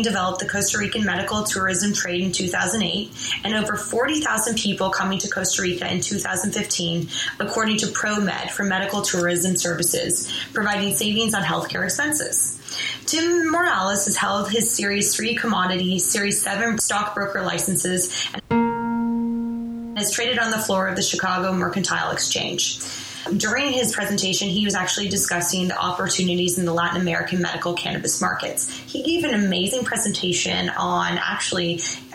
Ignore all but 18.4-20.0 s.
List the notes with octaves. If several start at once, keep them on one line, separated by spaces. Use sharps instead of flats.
A#3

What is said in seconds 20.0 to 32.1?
has traded on the floor of the Chicago Mercantile Exchange. During his presentation, he was actually discussing the opportunities in the Latin American medical cannabis markets. He gave an amazing presentation on actually